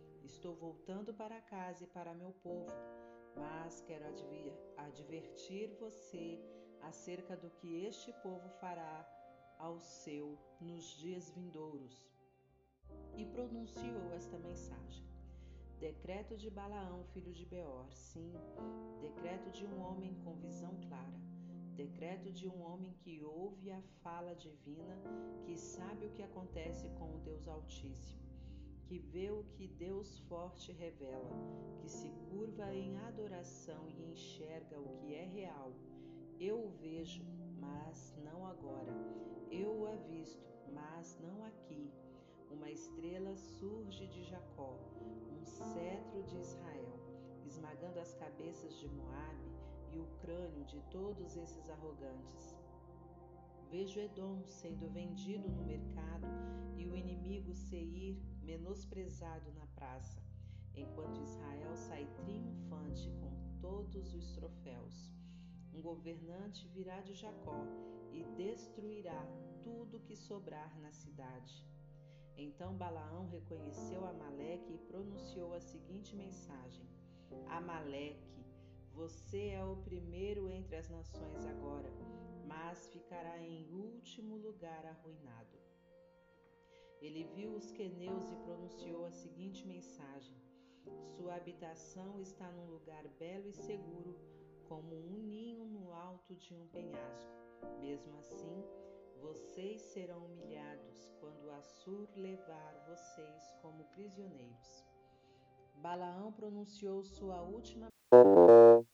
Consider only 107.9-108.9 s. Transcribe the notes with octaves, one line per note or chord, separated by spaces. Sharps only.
B2
G2
F2
A#2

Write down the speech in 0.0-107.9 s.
Estou voltando para casa e para meu povo mas quero advertir você acerca do que este povo fará ao seu nos dias vindouros. E pronunciou esta mensagem: Decreto de Balaão, filho de Beor, sim, decreto de um homem com visão clara, decreto de um homem que ouve a fala divina, que sabe o que acontece com o Deus Altíssimo que vê o que Deus forte revela, que se curva em adoração e enxerga o que é real. Eu o vejo, mas não agora. Eu o avisto, mas não aqui. Uma estrela surge de Jacó, um cetro de Israel, esmagando as cabeças de Moabe e o crânio de todos esses arrogantes. Vejo Edom sendo vendido no mercado e o inimigo Seir menosprezado na praça, enquanto Israel sai triunfante com todos os troféus. Um governante virá de Jacó e destruirá tudo que sobrar na cidade. Então Balaão reconheceu Amaleque e pronunciou a seguinte mensagem: Amaleque, você é o primeiro entre as nações agora, mas ficará em último lugar arruinado. Ele viu os queneus e pronunciou a seguinte mensagem: Sua habitação está num lugar belo e seguro, como um ninho no alto de um penhasco. Mesmo assim, vocês serão humilhados quando Assur levar vocês como prisioneiros. Balaão pronunciou sua última